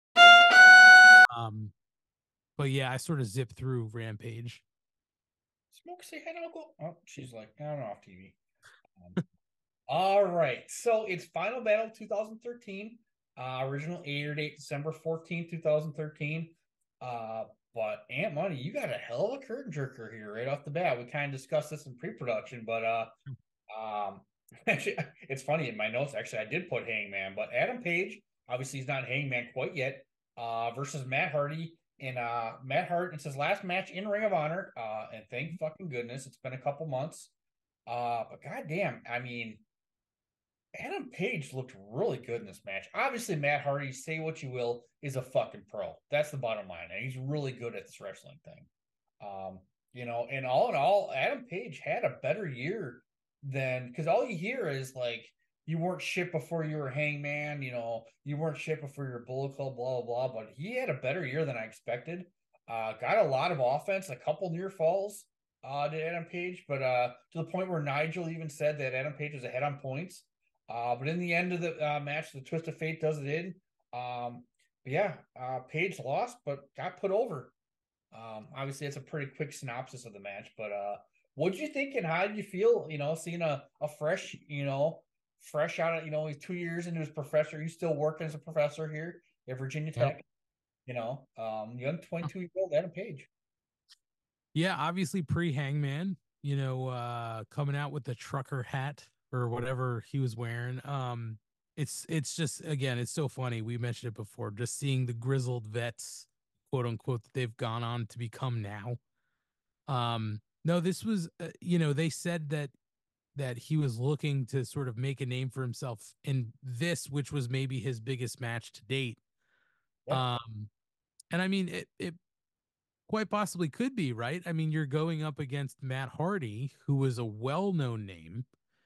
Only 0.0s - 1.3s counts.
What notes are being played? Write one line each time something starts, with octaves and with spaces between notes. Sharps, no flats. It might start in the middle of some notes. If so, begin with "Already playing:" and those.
F5
F#5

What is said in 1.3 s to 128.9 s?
um, but yeah, I sort of zip through Rampage. Smoke say hi to Uncle. Oh, she's like, I'm off TV. Um, all right. So it's Final Battle 2013. Uh, original air date December 14th, 2013. Uh, but Ant Money, you got a hell of a curtain jerker here right off the bat. We kind of discussed this in pre-production, but uh um actually it's funny in my notes, actually, I did put Hangman, but Adam Page, obviously he's not Hangman quite yet, uh versus Matt Hardy. And uh Matt Hart, it's his last match in Ring of Honor. Uh and thank fucking goodness it's been a couple months. Uh but goddamn, I mean Adam Page looked really good in this match. Obviously, Matt Hardy, say what you will, is a fucking pro. That's the bottom line. And he's really good at this wrestling thing. Um, you know, and all in all, Adam Page had a better year than because all you hear is like you weren't shit before you were hangman, you know, you weren't shit before your bullet club, blah blah blah. But he had a better year than I expected. Uh got a lot of offense, a couple near falls uh to Adam Page, but uh to the point where Nigel even said that Adam Page was ahead on points. Uh, but in the end of the uh, match, the twist of fate does it in. Um, yeah, uh, Page lost, but got put over. Um, obviously, it's a pretty quick synopsis of the match. But uh, what did you think and how did you feel? You know, seeing a a fresh, you know, fresh out of you know, he's two years into his professor. He's still working as a professor here at Virginia Tech. You know, um, young twenty two year old Adam Page. Yeah, obviously pre Hangman, you know, uh coming out with the trucker hat or whatever he was wearing. Um it's it's just again, it's so funny. We mentioned it before, just seeing the grizzled vets, quote unquote, that they've gone on to become now. Um no, this was uh, you know, they said that that he was looking to sort of make a name for himself in this, which was maybe his biggest match to date. Um, and I mean, it, it quite possibly could be, right? I mean, you're going up against Matt Hardy, who was a well known name